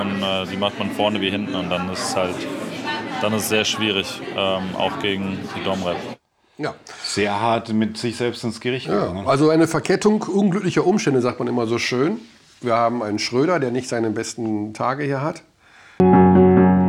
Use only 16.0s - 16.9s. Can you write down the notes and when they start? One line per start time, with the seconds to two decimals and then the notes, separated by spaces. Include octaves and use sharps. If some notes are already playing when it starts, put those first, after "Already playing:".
Already playing: F#2 F#3 G#5
16.13 F#2
16.35 F#3
16.57 F#2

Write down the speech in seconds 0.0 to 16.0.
und äh, die macht man vorne wie hinten und dann ist es halt, dann ist es sehr schwierig, ähm, auch gegen die Domrep. Ja. Sehr hart mit sich selbst ins Gericht gegangen. ja, also eine Verkettung unglücklicher Umstände, sagt man immer so schön. Wir haben einen Schröder, der nicht seine besten Tage hier hat,